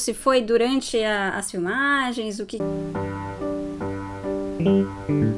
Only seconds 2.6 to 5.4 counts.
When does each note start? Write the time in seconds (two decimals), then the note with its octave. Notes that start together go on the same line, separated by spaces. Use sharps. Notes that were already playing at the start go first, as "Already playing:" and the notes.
Already playing: E3 G3 D4
2.95 G2
3.37 G3 D4
3.80 G2
4.23 G3 D4
4.60 E3
4.66 G2 G3
5.09 D3 G3 D4
5.22 A2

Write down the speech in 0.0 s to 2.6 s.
se foi durante a, as filmagens, o que